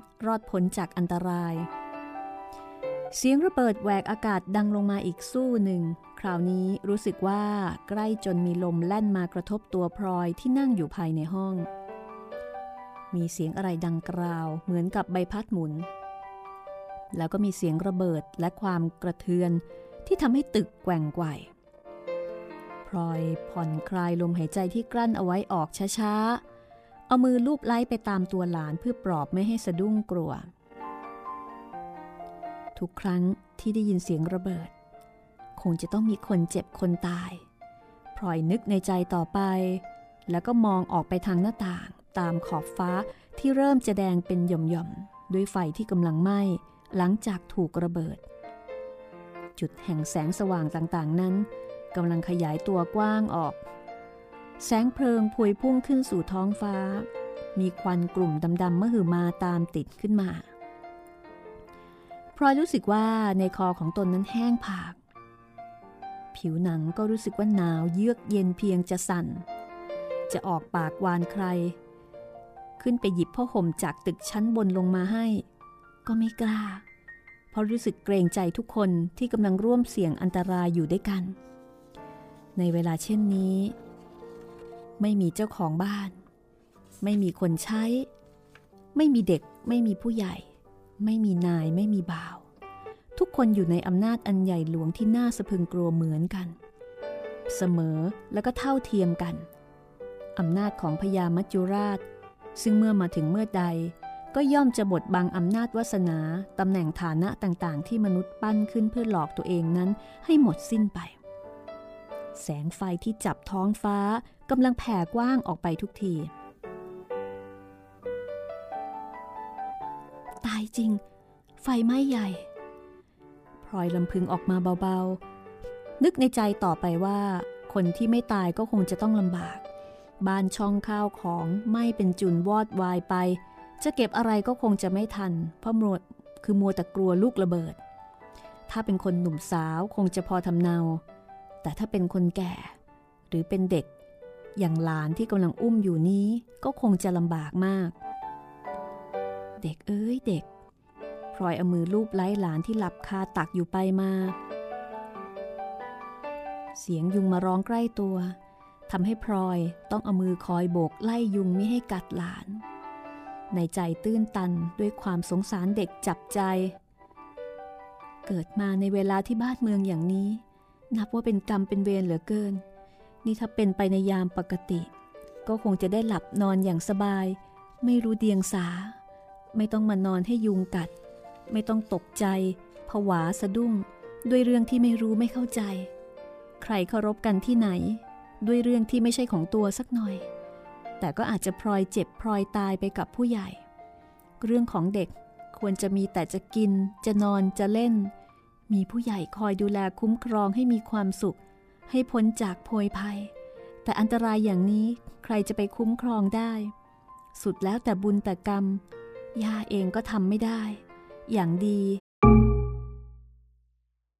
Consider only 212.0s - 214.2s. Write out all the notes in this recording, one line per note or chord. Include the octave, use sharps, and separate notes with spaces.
A#1 B2 A3 G#4 D6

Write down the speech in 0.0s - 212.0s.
รอดพ้นจากอันตรายเสียงระเบิดแหวกอากาศดังลงมาอีกสู้หนึ่งคราวนี้รู้สึกว่าใกล้จนมีลมแล่นมากระทบตัวพลอยที่นั่งอยู่ภายในห้องมีเสียงอะไรดังกราวเหมือนกับใบพัดหมุนแล้วก็มีเสียงระเบิดและความกระเทือนที่ทำให้ตึกแกว่งไกวพลอยผ่อนคลายลมหายใจที่กลั้นเอาไว้ออกช้าๆ เอามือลูบไล้ไปตามตัวหลานเพื่อปลอบไม่ให้สะดุ้งกลัวทุกครั้งที่ได้ยินเสียงระเบิดคงจะต้องมีคนเจ็บคนตายพลอยนึกในใจต่อไปแล้วก็มองออกไปทางหน้าต่างตามขอบฟ้าที่เริ่มจะแดงเป็นหย่อมๆด้วยไฟที่กำลังไหม้หลังจากถูกระเบิดจุดแห่งแสงสว่างต่างๆ นั้นกำลังขยายตัวกว้างออกแสงเพลิงพวยพุ่งขึ้นสู่ท้องฟ้ามีควันกลุ่มดำๆมหือมาตามติดขึ้นมาพลอยรู้สึกว่าในคอของตนนั้นแห้งผากผิวหนังก็รู้สึกว่าหนาวเยือกเย็นเพียงจะสั่นจะออกปากวานใครขึ้นไปหยิบผ้าห่มจากตึกชั้นบนลงมาให้ก็ไม่กล้าเพราะรู้สึกเกรงใจทุกคนที่กำลังร่วมเสี่ยงอันตรายอยู่ด้วยกันในเวลาเช่นนี้ไม่มีเจ้าของบ้านไม่มีคนใช้ไม่มีเด็ก ไม่มีผู้ใหญ่ไม่มีนายไม่มีบ่าวทุกคนอยู่ในอำนาจอันใหญ่หลวงที่น่าสะพึงกลัวเหมือนกันเสมอแล้วก็เท่าเทียมกันอำนาจของพญามัจจุราชซึ่งเมื่อมาถึงเมื่อใดก็ย่อมจะบดบังอำนาจวาสนาตำแหน่งฐานะต่างๆ ที่มนุษย์ปั้นขึ้นเพื่อหลอกตัวเองนั้นให้หมดสิ้นไปแสงไฟที่จับท้องฟ้ากำลังแผ่กว้างออกไปทุกทีตายจริงไฟไหม้ใหญ่พลอยลำพึงออกมาเบาๆ นึกในใจต่อไปว่าคนที่ไม่ตายก็คงจะต้องลำบากบ้านช่องข้าวของไม่เป็นจุนวอดวายไปจะเก็บอะไรก็คงจะไม่ทัน เพราะมัวคือมัวแต่กลัวลูกระเบิดถ้าเป็นคนหนุ่มสาวคงจะพอทำเนาแต่ถ้าเป็นคนแก่หรือเป็นเด็กอย่างหลานที่กำลังอุ้มอยู่นี้ก็คงจะลำบากมากเด็กเอ้ยเด็กพลอยเอามือลูบไล้หลานที่หลับคาตักอยู่ไปมาเสียงยุงมาร้องใกล้ตัวทำให้พลอยต้องเอามือคอยโบกไล่ยุงไม่ให้กัดหลานในใจตื้นตันด้วยความสงสารเด็กจับใจเกิดมาในเวลาที่บ้านเมืองอย่างนี้นับว่าเป็นกรรมเป็นเวรเหลือเกินนี่ถ้าเป็นไปในยามปกติก็คงจะได้หลับนอนอย่างสบายไม่รู้เดียงสาไม่ต้องมานอนให้ยุงกัดไม่ต้องตกใจผวาสะดุ้งด้วยเรื่องที่ไม่รู้ไม่เข้าใจใครเคารพกันที่ไหนด้วยเรื่องที่ไม่ใช่ของตัวสักหน่อยแต่ก็อาจจะพลอยเจ็บพลอยตายไปกับผู้ใหญ่เรื่องของเด็กควรจะมีแต่จะกินจะนอนจะเล่นมีผู้ใหญ่คอยดูแลคุ้มครองให้มีความสุขให้พ้นจากโพยภัยแต่อันตรายอย่างนี้ใครจะไปคุ้มครองได้สุดแล้วแต่บุญแต่กรรมย่าเองก็ทำไม่ได้อย่างดี